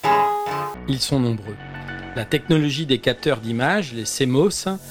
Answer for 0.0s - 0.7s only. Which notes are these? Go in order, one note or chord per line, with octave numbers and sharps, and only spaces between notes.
A2 E3 G#3 C#4 G#4
F2 D3 F3